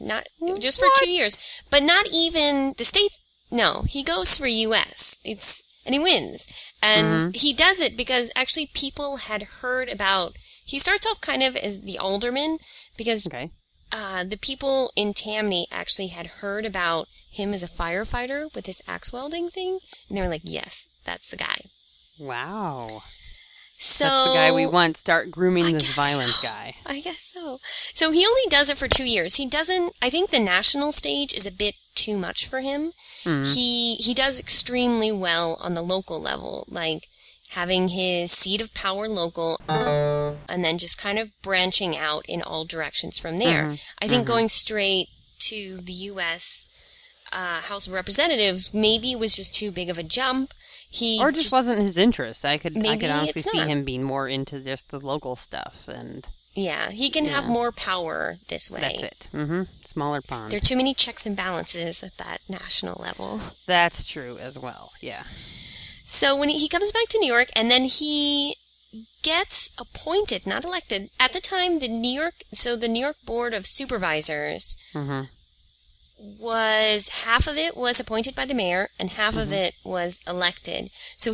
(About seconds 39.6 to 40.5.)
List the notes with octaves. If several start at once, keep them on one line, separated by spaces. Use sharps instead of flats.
D#3
A3
B3
D3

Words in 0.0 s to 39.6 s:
Not just for two years, but not even the state. No, he goes for U.S. It's and he wins, and he does it because actually people had heard about. He starts off kind of as the alderman because Okay. uh, the people in Tammany actually had heard about him as a firefighter with this axe welding thing, and they were like, "Yes, that's the guy." Wow. So That's the guy we want. Start grooming I this violent so. guy. I guess so. So he only does it for two years. He doesn't. I think the national stage is a bit too much for him. Hmm. He he does extremely well on the local level, like having his seat of power local,